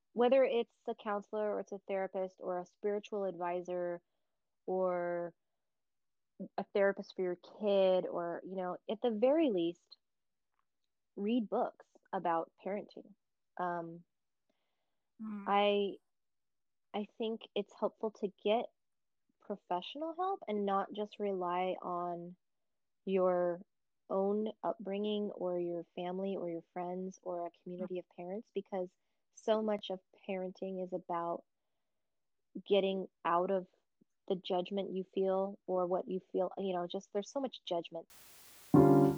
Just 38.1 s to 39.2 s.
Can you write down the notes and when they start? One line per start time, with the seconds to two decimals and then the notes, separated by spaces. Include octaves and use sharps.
38.74 D3 G3 C#4 F4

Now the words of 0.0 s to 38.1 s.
Whether it's a counselor or it's a therapist or a spiritual advisor or a therapist for your kid or, you know, at the very least, read books about parenting. Um, Mm. I I think it's helpful to get professional help and not just rely on your own upbringing or your family or your friends or a community of parents because so much of parenting is about getting out of the judgment you feel or what you feel, you know, just there's so much judgment